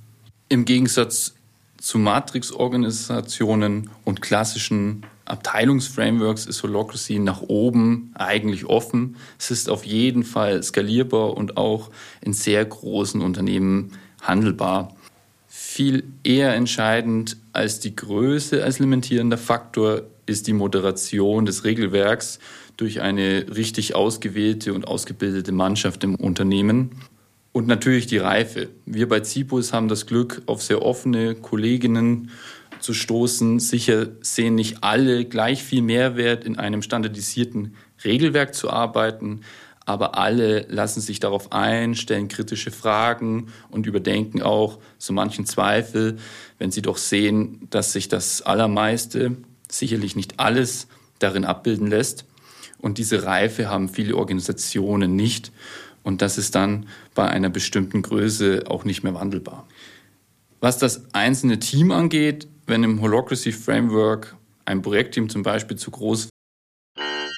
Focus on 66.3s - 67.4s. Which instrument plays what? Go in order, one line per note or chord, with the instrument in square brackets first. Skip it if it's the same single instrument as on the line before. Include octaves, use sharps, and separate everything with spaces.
[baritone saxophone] D2 [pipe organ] F6 G6 [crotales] A#6 F#7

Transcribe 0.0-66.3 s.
Im Gegensatz zu Matrix-Organisationen und klassischen Abteilungsframeworks ist Holocracy nach oben eigentlich offen. Es ist auf jeden Fall skalierbar und auch in sehr großen Unternehmen handelbar. Viel eher entscheidend als die Größe als limitierender Faktor ist die Moderation des Regelwerks durch eine richtig ausgewählte und ausgebildete Mannschaft im Unternehmen. Und natürlich die Reife. Wir bei Zipus haben das Glück, auf sehr offene Kolleginnen zu stoßen. Sicher sehen nicht alle gleich viel Mehrwert in einem standardisierten Regelwerk zu arbeiten, aber alle lassen sich darauf ein, stellen kritische Fragen und überdenken auch so manchen Zweifel, wenn sie doch sehen, dass sich das Allermeiste, sicherlich nicht alles, darin abbilden lässt. Und diese Reife haben viele Organisationen nicht. Und das ist dann bei einer bestimmten Größe auch nicht mehr wandelbar. Was das einzelne Team angeht, wenn im Holocracy Framework ein Projektteam zum Beispiel zu groß